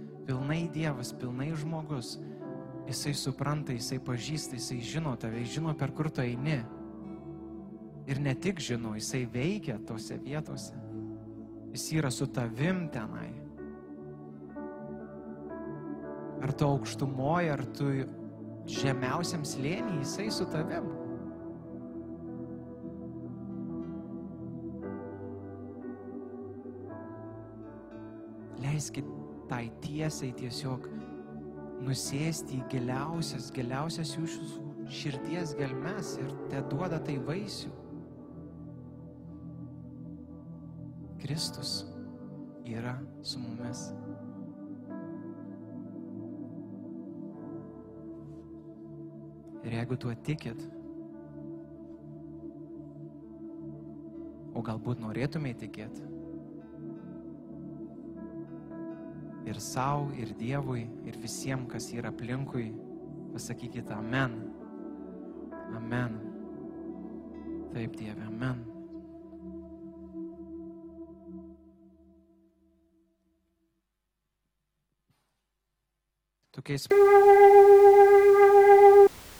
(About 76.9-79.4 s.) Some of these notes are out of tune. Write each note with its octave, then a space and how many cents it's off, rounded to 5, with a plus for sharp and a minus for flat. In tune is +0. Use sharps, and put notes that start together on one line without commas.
G4 +40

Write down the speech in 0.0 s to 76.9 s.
pilnai Dievas, pilnai žmogus, jisai supranta, jisai pažįsta, jisai žino tave, jis žino, per kur tu eini. Ir ne tik žino, jisai veikia tose vietose. Jis yra su tavim tenai. Ar tu aukštumoje, ar tu žemiausiam slėnį, jisai su tavim. Leiskit tai tiesiai tiesiog nusėsti į giliausias, giliausias jūsų širdies gelmes ir te duoda tai vaisių. Kristus yra su mumis. Ir jeigu tuo tikit, o galbūt norėtumėte tikėti, ir savo, ir Dievui, ir visiems, kas yra aplinkui, pasakykite Amen. Amen. Taip, Dieve, Amen. Tokiais